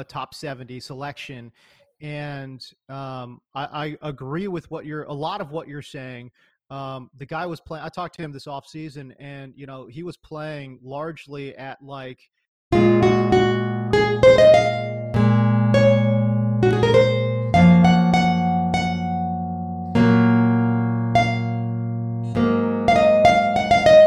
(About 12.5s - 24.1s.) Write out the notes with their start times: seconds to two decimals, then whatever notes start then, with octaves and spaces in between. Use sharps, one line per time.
12.72 A#2 G#3 F4
13.03 F#4
13.32 F#4
13.93 G#4
14.23 C5
14.38 D#5
14.54 F5
15.14 A#2 G#3
15.74 C#5
16.63 F#4
16.73 G#4
16.83 A#4
16.94 C5
17.54 F#2 F3 A#3 F5
17.85 F#5
18.14 F#5
18.74 F#5
19.95 A#2 F#3 A#3
21.15 F5
22.35 G#2 F#3 A#3
22.88 F5
22.96 D#5
23.25 F5
23.56 F#5
23.71 F5
23.86 D#5